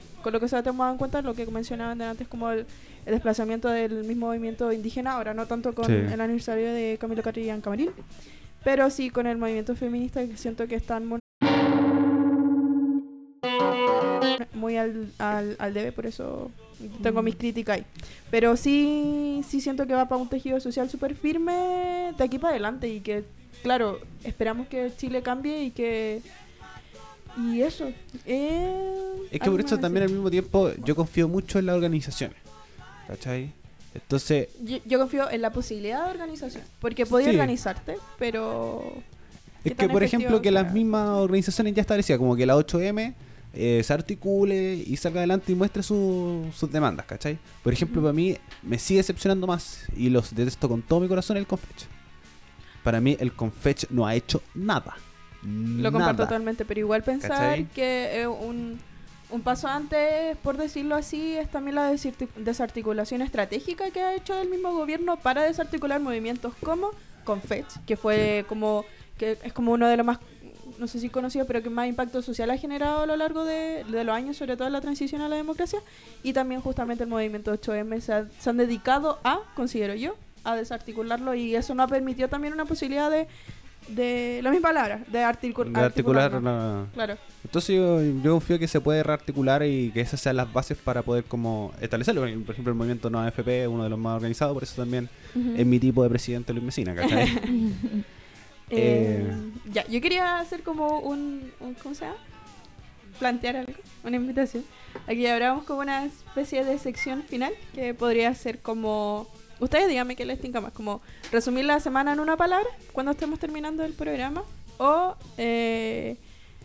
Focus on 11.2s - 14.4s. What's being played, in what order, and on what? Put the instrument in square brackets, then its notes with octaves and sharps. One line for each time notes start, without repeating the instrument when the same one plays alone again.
[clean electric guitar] C#4 D4 A#4 C#5 G5 A#5
[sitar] B3
F#2
B3
A2
F#2
C4